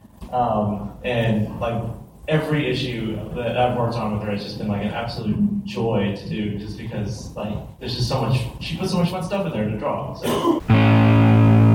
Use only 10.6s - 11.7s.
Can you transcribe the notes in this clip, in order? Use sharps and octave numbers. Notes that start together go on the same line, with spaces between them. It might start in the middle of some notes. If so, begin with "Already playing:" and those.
A2 C#4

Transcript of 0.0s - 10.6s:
Um, and like every issue that I've worked on with her has just been like an absolute joy to do, just because like there's just so much. She puts so much fun stuff in there to draw. So